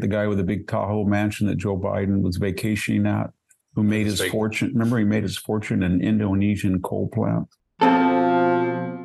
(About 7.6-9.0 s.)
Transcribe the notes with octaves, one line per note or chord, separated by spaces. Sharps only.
B2 F3 C4 A4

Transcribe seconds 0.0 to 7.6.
The guy with the big Tahoe mansion that Joe Biden was vacationing at, who made his fortune. Remember, he made his fortune in an Indonesian coal plant.